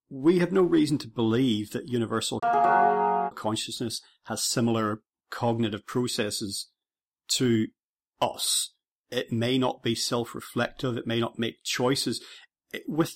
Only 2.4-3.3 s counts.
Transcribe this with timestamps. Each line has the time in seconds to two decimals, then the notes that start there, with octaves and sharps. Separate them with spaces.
2.42 A#3
2.53 G#4
2.64 F#3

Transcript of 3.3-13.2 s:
consciousness has similar cognitive processes to us. It may not be self-reflective. It may not make choices. With